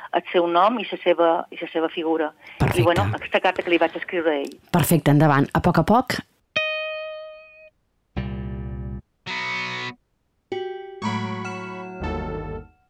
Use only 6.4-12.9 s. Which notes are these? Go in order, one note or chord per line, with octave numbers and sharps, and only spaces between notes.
D#5
C2 A#2 G3
F#3 B3
F#4 G4
A2 F#3 G#3 A#5 B5 C#6 D7
F#5 F6 E7
G1 D#2 A4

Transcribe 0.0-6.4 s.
el seu nom i la seva, i la seva figura. Perfecte. I bueno, aquesta carta que li vaig escriure a ell. Perfecte, endavant. A poc a poc